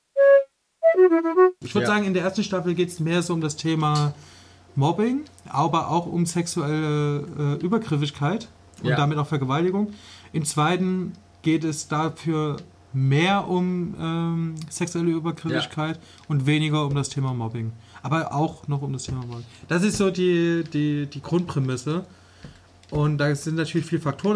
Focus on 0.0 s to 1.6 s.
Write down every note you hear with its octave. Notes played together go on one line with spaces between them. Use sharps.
C#5
E5
F#4
E4
E4
F#4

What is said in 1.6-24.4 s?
Ich würde Ja. sagen, in der ersten Staffel geht es mehr so um das Thema Mobbing, aber auch um sexuelle äh, Übergriffigkeit und Ja. damit auch Vergewaltigung. Im zweiten geht es dafür mehr um ähm, sexuelle Übergriffigkeit und weniger um das Thema Mobbing. Aber auch noch um das Thema Mobbing. Das ist so die, die, die Grundprämisse. Und da sind natürlich viele Faktoren.